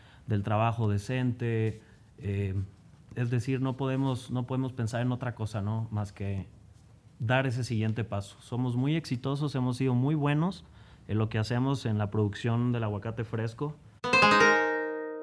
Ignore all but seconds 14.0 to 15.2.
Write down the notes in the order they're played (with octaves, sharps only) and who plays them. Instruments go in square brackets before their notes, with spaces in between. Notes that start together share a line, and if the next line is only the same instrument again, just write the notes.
[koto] B3
C5
G#3
D#4
A#4